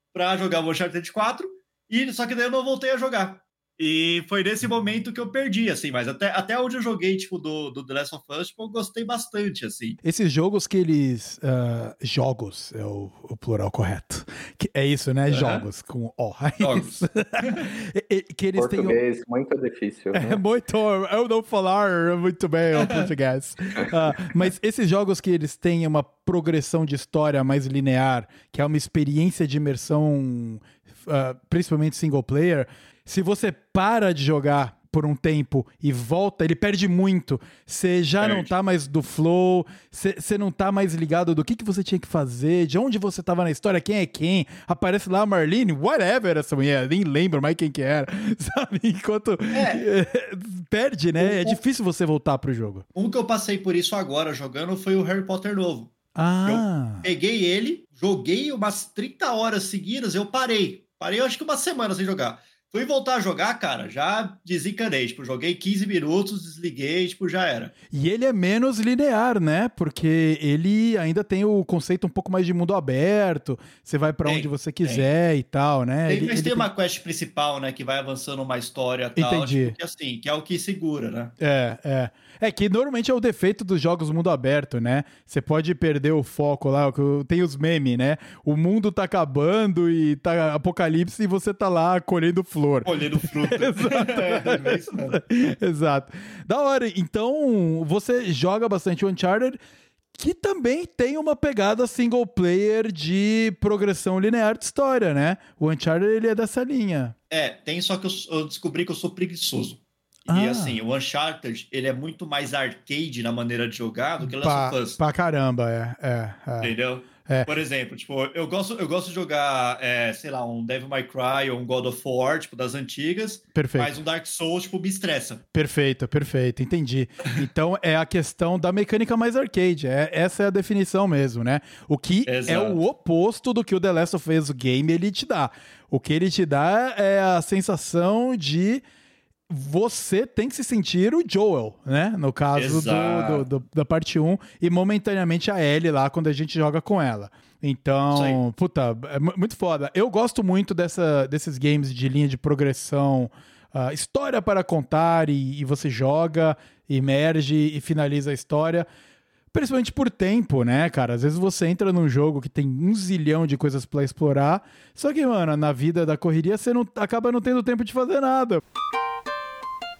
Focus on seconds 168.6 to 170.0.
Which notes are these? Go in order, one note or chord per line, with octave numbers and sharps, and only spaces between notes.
D6 D#6
A#4 G5 C6
C5 D5
C6
F5